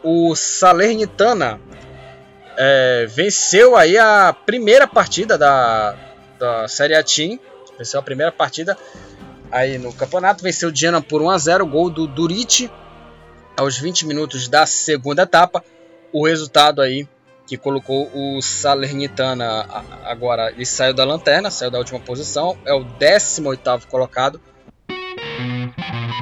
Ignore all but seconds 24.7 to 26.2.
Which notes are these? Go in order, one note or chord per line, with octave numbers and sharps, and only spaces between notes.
F#4
D2 A#4
B2
F3 G5
A#2
A#2 B5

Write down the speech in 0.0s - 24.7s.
O Salernitana é, venceu aí a primeira partida da, da Série A Team. Venceu a primeira partida aí no campeonato. Venceu o Genoa por 1 a 0 Gol do Durici aos 20 minutos da segunda etapa. O resultado aí que colocou o Salernitana agora ele saiu da lanterna, saiu da última posição, é o 18º colocado